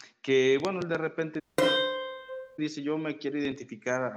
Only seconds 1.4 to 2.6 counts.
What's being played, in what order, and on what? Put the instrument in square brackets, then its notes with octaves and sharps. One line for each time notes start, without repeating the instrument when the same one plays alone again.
[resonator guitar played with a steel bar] C5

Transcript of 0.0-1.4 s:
que, bueno, de repente